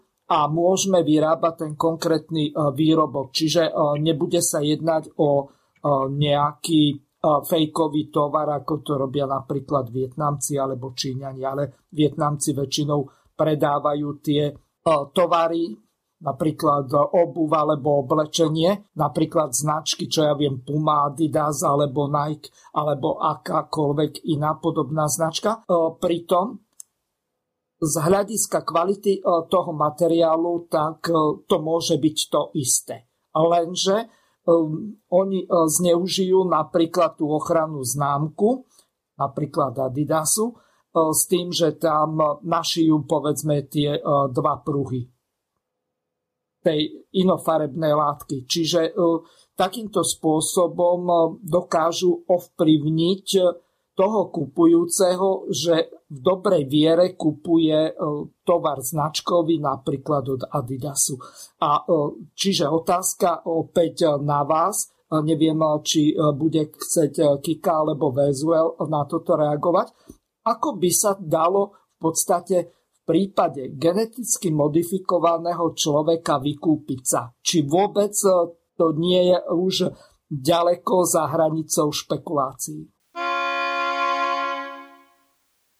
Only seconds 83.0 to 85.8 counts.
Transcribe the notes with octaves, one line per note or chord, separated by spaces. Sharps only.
C#4 F4